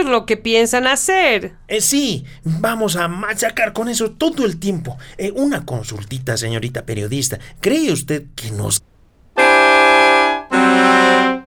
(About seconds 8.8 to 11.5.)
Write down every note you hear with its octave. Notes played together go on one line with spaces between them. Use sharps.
D4 E4 G4 C5 G#5
F#3 G3 C4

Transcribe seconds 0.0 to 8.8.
es lo que piensan hacer. Eh, sí, vamos a machacar con eso todo el tiempo. Eh, una consultita, señorita periodista. ¿Cree usted que nos